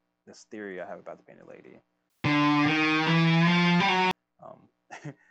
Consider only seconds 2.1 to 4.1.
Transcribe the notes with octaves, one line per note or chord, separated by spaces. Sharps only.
D3
D#3
E3
F3
G3
F#3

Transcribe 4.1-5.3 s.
Um, and